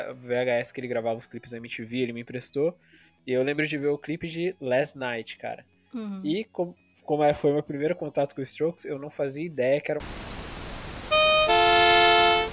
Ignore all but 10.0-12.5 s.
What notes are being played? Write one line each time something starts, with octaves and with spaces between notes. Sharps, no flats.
D#5
F4 A4